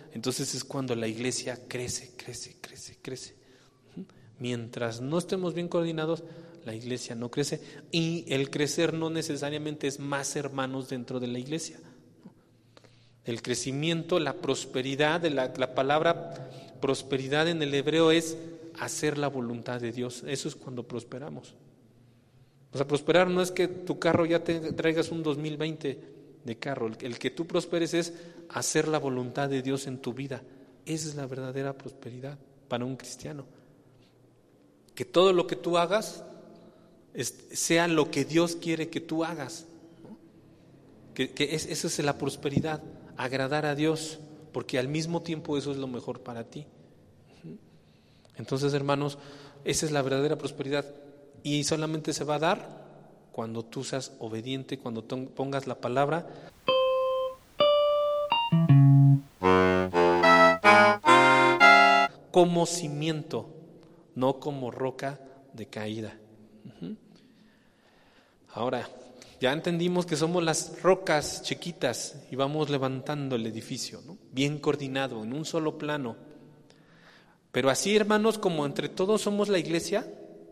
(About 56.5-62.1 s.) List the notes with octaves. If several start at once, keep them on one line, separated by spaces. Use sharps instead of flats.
C5
D5
A#5
E3
C#3
F#2
F2
F2 E5
A2 G#3
C3 D#4 F4
G3 C#4 E5 F5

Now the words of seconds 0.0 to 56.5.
Entonces es cuando la iglesia crece, crece, crece, crece. Mientras no estemos bien coordinados, la iglesia no crece. Y el crecer no necesariamente es más hermanos dentro de la iglesia. El crecimiento, la prosperidad, la, la palabra prosperidad en el hebreo es hacer la voluntad de Dios. Eso es cuando prosperamos. O sea, prosperar no es que tu carro ya te traigas un 2020 de carro. El, que tú prosperes es hacer la voluntad de Dios en tu vida. Esa es la verdadera prosperidad para un cristiano. Que todo lo que tú hagas sea lo que Dios quiere que tú hagas. Que, esa es la prosperidad, agradar a Dios, porque al mismo tiempo eso es lo mejor para ti. Entonces, hermanos, esa es la verdadera prosperidad y solamente se va a dar cuando tú seas obediente, cuando pongas la palabra